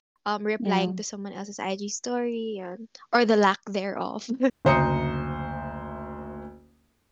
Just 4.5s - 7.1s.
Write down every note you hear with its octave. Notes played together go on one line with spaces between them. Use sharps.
F#1 D2 C5 A#5 D#6 C#7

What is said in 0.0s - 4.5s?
um replying Yeah. to someone else's IG story, yun. or the lack thereof.